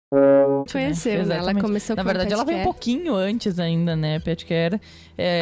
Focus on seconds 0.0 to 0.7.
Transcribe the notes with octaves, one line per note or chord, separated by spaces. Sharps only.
C#3